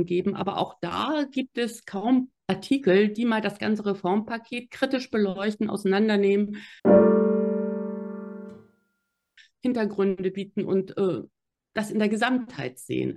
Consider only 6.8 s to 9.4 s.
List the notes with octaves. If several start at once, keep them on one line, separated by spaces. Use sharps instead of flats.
G3 A3 F4 A#4 D5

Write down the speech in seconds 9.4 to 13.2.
Hintergründe bieten und äh, das in der Gesamtheit sehen.